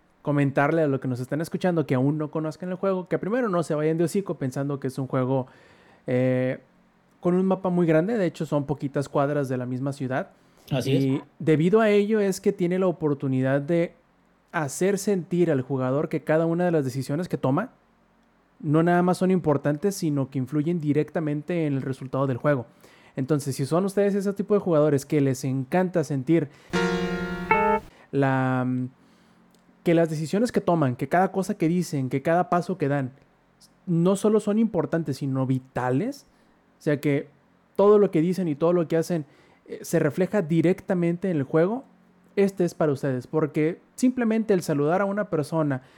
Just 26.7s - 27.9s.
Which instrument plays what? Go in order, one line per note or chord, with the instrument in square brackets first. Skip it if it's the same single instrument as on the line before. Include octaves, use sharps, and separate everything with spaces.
[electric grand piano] F3 F#3 A#4
[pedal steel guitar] G#3 A4